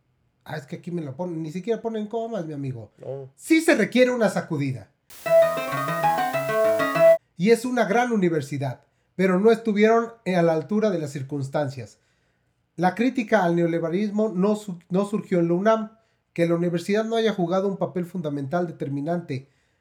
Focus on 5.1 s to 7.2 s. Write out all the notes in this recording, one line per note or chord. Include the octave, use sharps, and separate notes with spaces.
E3 E5
E2 D#5
C4 C5
C#5
C#3
D#5
E3 D#5
E2 G#5
C4 F#5
C#3 E5
A3
G#2
C#4 D#5
E3 E5